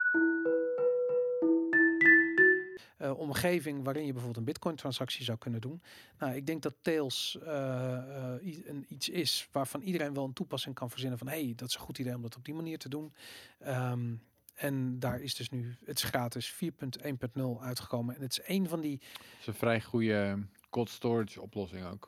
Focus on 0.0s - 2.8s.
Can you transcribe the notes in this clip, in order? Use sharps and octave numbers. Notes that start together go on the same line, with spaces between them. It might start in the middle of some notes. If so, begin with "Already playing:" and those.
Already playing: F#6
E4
B4
B4
B4
E4
E4 A6
B6
E4 A6
F#4 A6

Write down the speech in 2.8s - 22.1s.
eh, omgeving waarin je bijvoorbeeld een Bitcoin transactie zou kunnen doen. Nou, ik denk dat Tails iets is waarvan iedereen wel een toepassing kan verzinnen van hey, dat is een goed idee om dat op die manier te doen. Ehm, en daar is dus nu, het is gratis 4.1.0 uitgekomen. En het is een van die, Het is een vrij goede cold storage oplossing ook.